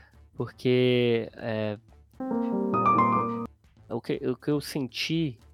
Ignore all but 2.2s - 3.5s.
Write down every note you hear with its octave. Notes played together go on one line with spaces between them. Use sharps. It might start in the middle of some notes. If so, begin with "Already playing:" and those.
Already playing: C4
A#3
G3
A#2 D#6
D6
A#2 C6
A#3 D6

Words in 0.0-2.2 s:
porque é,